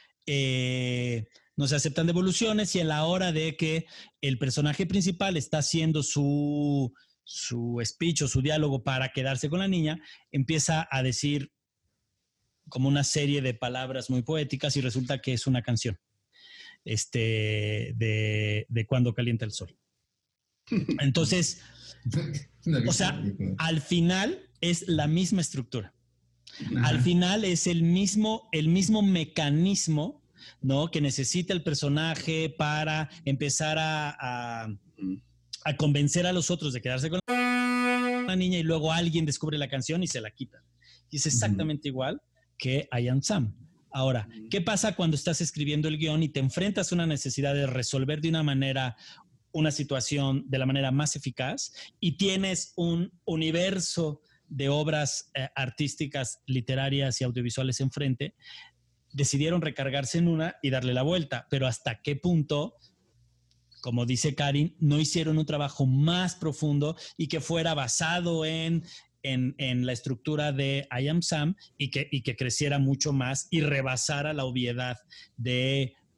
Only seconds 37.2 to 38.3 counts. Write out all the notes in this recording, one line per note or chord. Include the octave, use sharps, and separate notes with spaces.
B3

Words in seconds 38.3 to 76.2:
la niña y luego alguien descubre la canción y se la quita. Y es exactamente igual que I Am Sam. Ahora, ¿qué pasa cuando estás escribiendo el guion y te enfrentas a una necesidad de resolver de una manera una situación de la manera más eficaz y tienes un universo de obras eh, artísticas, literarias y audiovisuales enfrente, decidieron recargarse en una y darle la vuelta. Pero hasta qué punto, como dice Karin, no hicieron un trabajo más profundo y que fuera basado en, en, la estructura de I Am Sam y que, y que creciera mucho más y rebasara la obviedad de